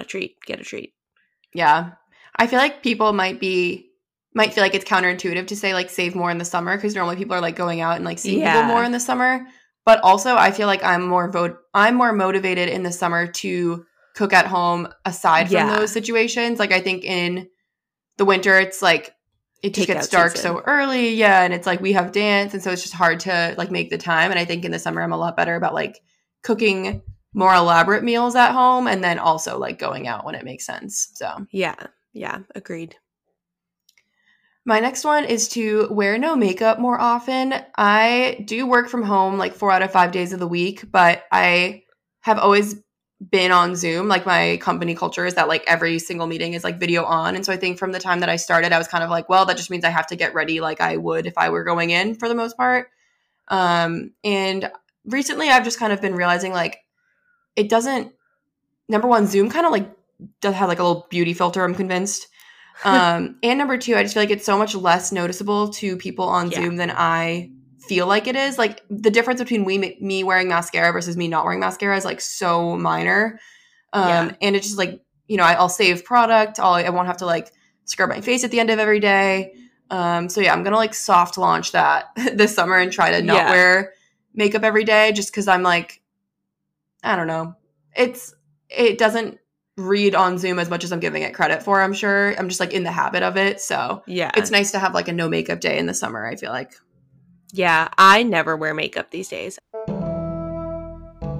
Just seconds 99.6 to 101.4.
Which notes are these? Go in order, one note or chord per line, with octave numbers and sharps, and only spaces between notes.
A3
D2 E3 F#3 G3
E1 E3 E4
C2 D3 E3